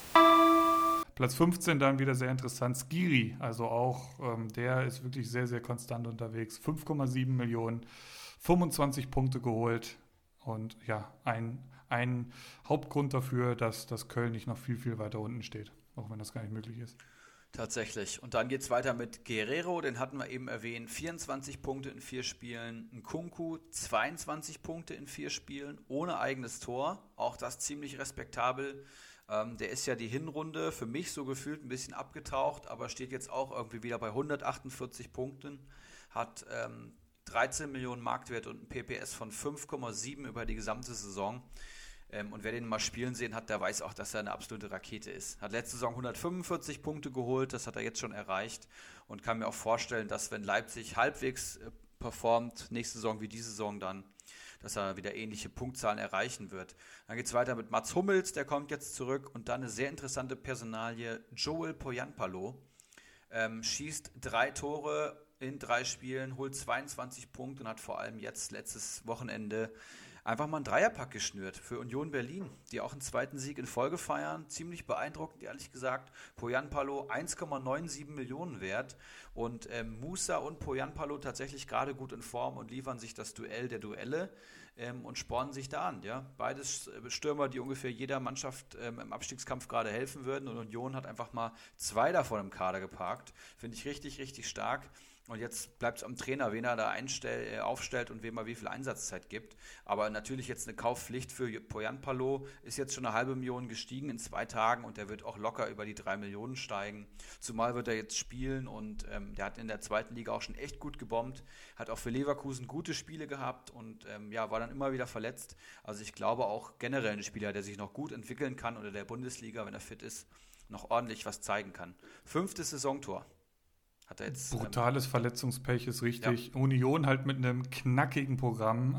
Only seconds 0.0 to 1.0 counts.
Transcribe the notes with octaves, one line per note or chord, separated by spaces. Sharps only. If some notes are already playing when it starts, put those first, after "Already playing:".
E4 D6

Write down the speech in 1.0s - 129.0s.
Platz 15 dann wieder sehr interessant. Skiri, also auch, ähm, der ist wirklich sehr, sehr konstant unterwegs. 5,7 Millionen, 25 Punkte geholt. Und ja, ein, ein Hauptgrund dafür, dass, dass Köln nicht noch viel, viel weiter unten steht, auch wenn das gar nicht möglich ist. Tatsächlich. Und dann geht es weiter mit Guerrero, den hatten wir eben erwähnt. 24 Punkte in vier Spielen. Nkunku 22 Punkte in vier Spielen, ohne eigenes Tor. Auch das ziemlich respektabel. Ähm, der ist ja die Hinrunde für mich so gefühlt ein bisschen abgetaucht, aber steht jetzt auch irgendwie wieder bei 148 Punkten. Hat ähm, 13 Millionen Marktwert und ein PPS von 5,7 über die gesamte Saison. Ähm, und wer den mal spielen sehen hat, der weiß auch, dass er eine absolute Rakete ist. Hat letzte Saison 145 Punkte geholt, das hat er jetzt schon erreicht und kann mir auch vorstellen, dass wenn Leipzig halbwegs äh, performt, nächste Saison wie diese Saison dann, dass er wieder ähnliche Punktzahlen erreichen wird. Dann geht es weiter mit Mats Hummels, der kommt jetzt zurück und dann eine sehr interessante Personalie, Joel Poyanpalo. Ähm, schießt drei Tore in drei Spielen, holt 22 Punkte und hat vor allem jetzt letztes Wochenende einfach mal einen Dreierpack geschnürt für Union Berlin, die auch einen zweiten Sieg in Folge feiern. Ziemlich beeindruckend, ehrlich gesagt. Poyanpalo 1,97 Millionen wert und ähm, Musa und Poyanpalo tatsächlich gerade gut in Form und liefern sich das Duell der Duelle ähm, und spornen sich da an. Ja? Beides äh, Stürmer, die ungefähr jeder Mannschaft ähm, im Abstiegskampf gerade helfen würden und Union hat einfach mal zwei davon im Kader geparkt. Finde ich richtig, richtig stark. Und jetzt bleibt es am Trainer, wen er da einstell, äh, aufstellt und wem er wie viel Einsatzzeit gibt. Aber natürlich jetzt eine Kaufpflicht für Poyan Palo ist jetzt schon eine halbe Million gestiegen in zwei Tagen und der wird auch locker über die drei Millionen steigen. Zumal wird er jetzt spielen und ähm, der hat in der zweiten Liga auch schon echt gut gebombt, hat auch für Leverkusen gute Spiele gehabt und ähm, ja, war dann immer wieder verletzt. Also ich glaube auch generell ein Spieler, der sich noch gut entwickeln kann oder der Bundesliga, wenn er fit ist, noch ordentlich was zeigen kann. Fünftes Saisontor. Hat er jetzt, Brutales ähm, Verletzungspech ist richtig. Ja. Union halt mit einem knackigen Programm.